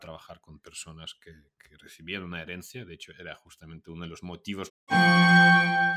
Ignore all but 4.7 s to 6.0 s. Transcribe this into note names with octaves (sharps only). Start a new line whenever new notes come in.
F3 G5 C#6